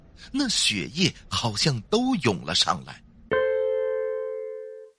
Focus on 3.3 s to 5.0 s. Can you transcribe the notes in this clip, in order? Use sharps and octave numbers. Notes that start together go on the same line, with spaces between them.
A4 C5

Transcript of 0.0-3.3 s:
那血液好像都涌了上来。